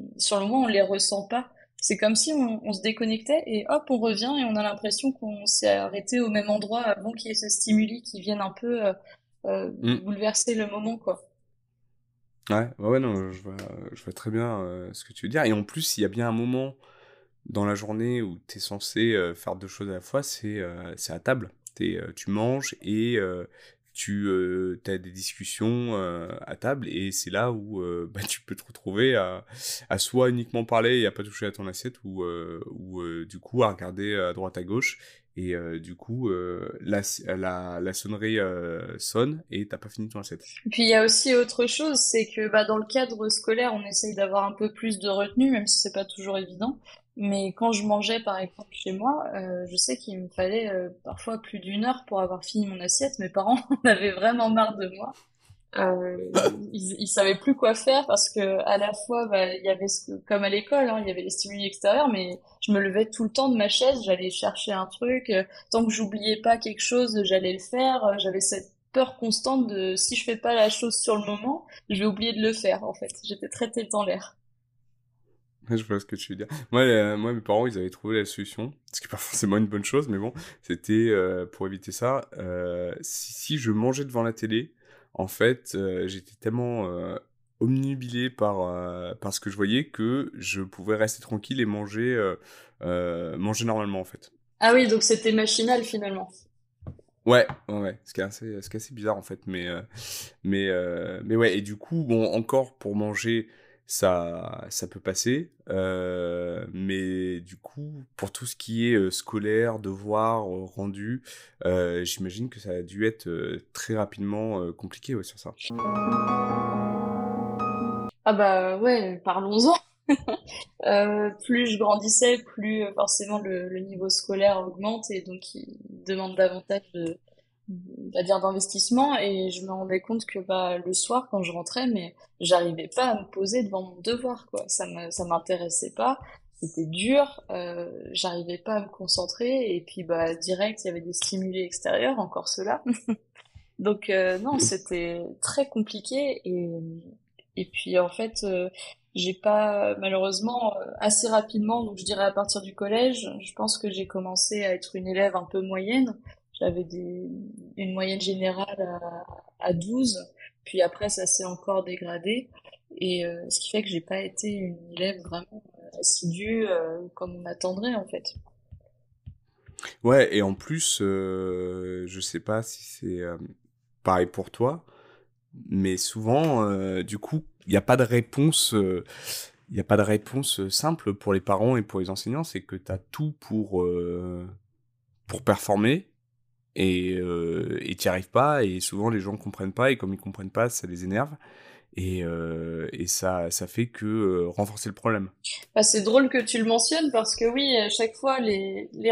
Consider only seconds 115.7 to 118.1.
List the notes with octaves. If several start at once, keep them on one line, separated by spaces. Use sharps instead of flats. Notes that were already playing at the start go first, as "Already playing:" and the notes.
Already playing: A#2
C#6
G#3
D#6
A#2
D#6
B3 C#6
A#2
G#3
A#2
B3
A#2
G#3 D#6
A#2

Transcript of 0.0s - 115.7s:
sur le moment, on les ressent pas. C'est comme si on, on, se déconnectait et hop, on revient et on a l'impression qu'on s'est arrêté au même endroit avant qu'il y ait ce stimuli qui vienne un peu euh, euh mm. bouleverser le moment, quoi. Ouais, ouais, non, je vois, je vois très bien euh, ce que tu veux dire. Et en plus, il y a bien un moment dans la journée où tu es censé euh, faire deux choses à la fois, c'est euh, à table. Es, tu manges et tu as des discussions à table et c'est là où bah, tu peux te retrouver à, à soit uniquement parler et à pas toucher à ton assiette ou, ou du coup à regarder à droite à gauche et euh, du coup euh, la, sonnerie euh, sonne et t'as pas fini ton assiette. Puis il y a aussi autre chose, c'est que bah, dans le cadre scolaire, on essaye d'avoir un peu plus de retenue, même si c'est pas toujours évident. Mais quand je mangeais par exemple chez moi, je sais qu'il me fallait parfois plus d'une heure pour avoir fini mon assiette. Mes parents en avaient vraiment marre de moi. Euh, ils, ils savaient plus quoi faire parce que à la fois bah, il y avait ce que, comme à l'école hein, il y avait les stimuli extérieurs mais je me levais tout le temps de ma chaise j'allais chercher un truc euh, tant que j'oubliais pas quelque chose j'allais le faire euh, j'avais cette peur constante de si je fais pas la chose sur le moment je vais oublier de le faire en fait j'étais très tête en l'air je vois ce que tu veux dire. Moi, euh, moi, mes parents, ils avaient trouvé la solution, ce qui est pas forcément une bonne chose, mais bon, c'était euh, pour éviter ça. Euh, si, si, je mangeais devant la télé, en fait, euh, j'étais tellement euh, omnibilé par euh, par ce que je voyais que je pouvais rester tranquille et manger manger normalement en fait. Ah oui, donc c'était machinal finalement. Ouais, ouais, ouais, ce qui est assez, ce qui est assez bizarre en fait, mais mais mais ouais, et du coup, bon, encore pour manger, ça ça peut passer. Euh, mais du coup pour tout ce qui est euh, scolaire devoir euh, rendu euh, j'imagine que ça a dû être euh, très rapidement compliqué ouais, sur ça.